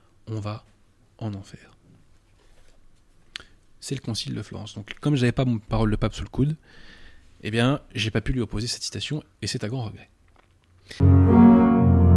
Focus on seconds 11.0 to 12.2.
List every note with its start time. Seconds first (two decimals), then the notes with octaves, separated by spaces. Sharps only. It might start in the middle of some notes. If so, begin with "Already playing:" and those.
Already playing: F#2 C#3
11.26 F#3 A#3
11.78 F2 C3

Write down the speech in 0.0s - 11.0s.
on va en enfer. C'est le concile de Florence. Donc, comme je n'avais pas mon parole de pape sous le coude, eh bien, j'ai pas pu lui opposer cette citation, et c'est à grand regret.